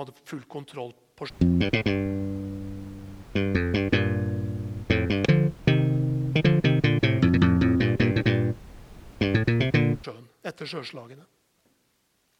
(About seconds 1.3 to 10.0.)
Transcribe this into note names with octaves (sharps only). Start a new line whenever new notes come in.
F2
G2
A2
G2
G2
F2
G2
G2 A#2
F2 A2
G2
D3 F3
C3 D#3
D#3
D3 F3
C3 D#3
A#2 D3
A2 C3
F2 A2
A#2
F2 A2
F2 A2
G2 A#2
G2 A#2
A2
G2 A#2
G2
A2
A#2
C3
A#2 D3